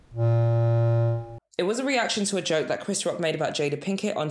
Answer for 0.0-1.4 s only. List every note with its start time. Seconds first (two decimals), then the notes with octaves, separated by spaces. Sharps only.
0.14 A#2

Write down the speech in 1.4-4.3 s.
It was a reaction to a joke that Chris Rock made about Jada Pinkett on